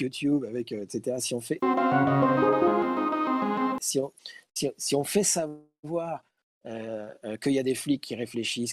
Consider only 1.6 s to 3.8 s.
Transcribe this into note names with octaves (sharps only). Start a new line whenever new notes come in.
C4 F#4
C4 F5
C#3 F#5
C#3 D#5
C4 C5
D#4
G#4
D#4
F4
G#3
C4
D#4
D#4
C4
G#3
C4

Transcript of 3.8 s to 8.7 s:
si, on, si on fait savoir euh, euh, qu'il y a des flics qui réfléchissent,